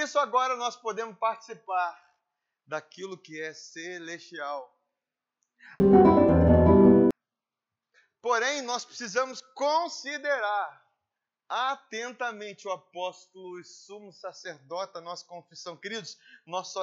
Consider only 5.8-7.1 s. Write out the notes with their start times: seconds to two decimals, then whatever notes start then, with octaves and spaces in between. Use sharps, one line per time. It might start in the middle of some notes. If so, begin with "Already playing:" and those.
Already playing: G3 C4
5.90 B3 F#4
6.05 B2 E4
6.17 D4
6.28 E2 C4
6.41 D4
6.47 B2
6.53 C4
6.65 G3 E4
6.85 B3